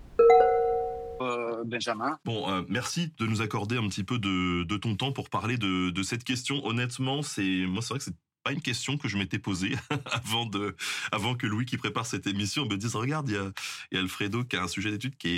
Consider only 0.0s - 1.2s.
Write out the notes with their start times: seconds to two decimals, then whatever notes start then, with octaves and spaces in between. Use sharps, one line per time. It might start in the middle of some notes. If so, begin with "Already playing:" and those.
0.19 A#4
0.30 F#5
0.40 C5